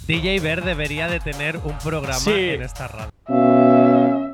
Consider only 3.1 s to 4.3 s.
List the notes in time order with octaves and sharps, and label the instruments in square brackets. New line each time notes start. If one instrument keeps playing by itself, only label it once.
[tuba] B2 [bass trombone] C#4 [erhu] E5 [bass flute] F5